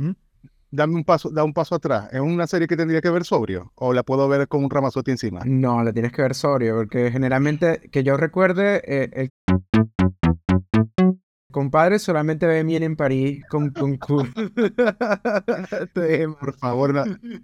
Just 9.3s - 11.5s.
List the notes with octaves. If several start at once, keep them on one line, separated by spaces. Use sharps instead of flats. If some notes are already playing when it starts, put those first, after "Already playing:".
F#2
A2
F#2
E2
F#2
A2
F#3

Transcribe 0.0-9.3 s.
¿Mm? Dame un paso, da un paso atrás. ¿Es una serie que tendría que ver sobrio? ¿O la puedo ver con un ramazote encima? No, la tienes que ver sobrio, porque generalmente, que yo recuerde, eh, el